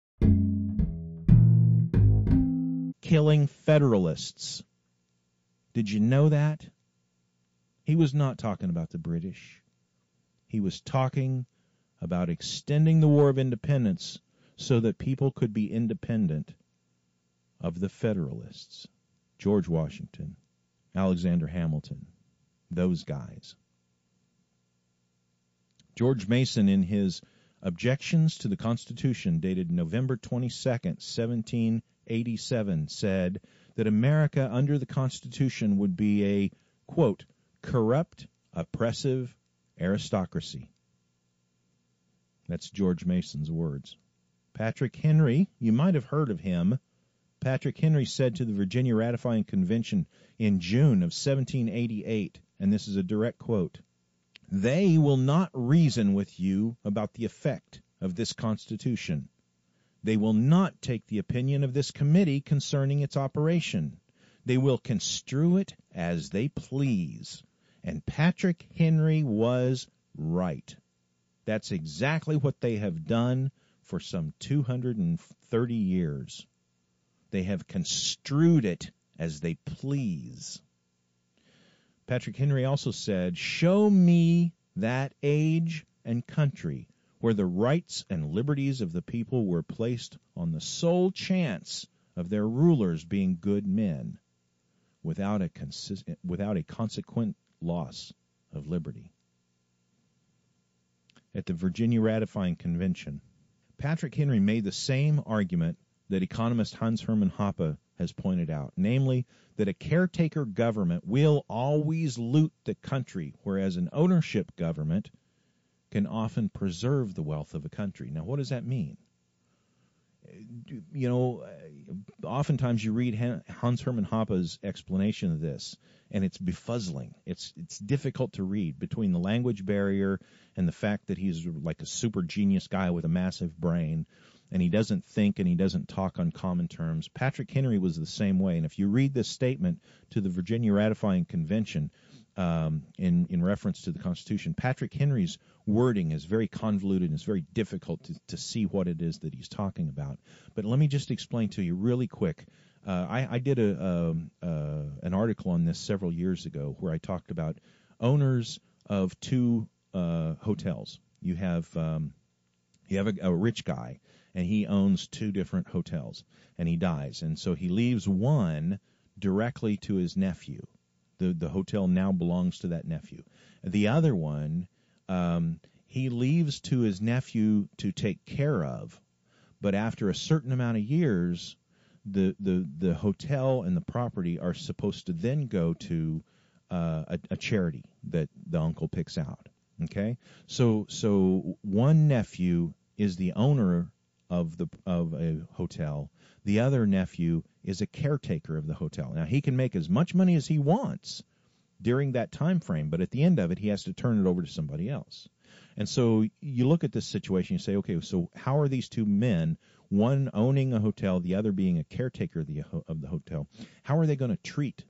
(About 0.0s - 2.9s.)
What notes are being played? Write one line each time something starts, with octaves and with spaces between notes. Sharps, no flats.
F#2 G#3
E2
A#2 E3
G#1
E3 C4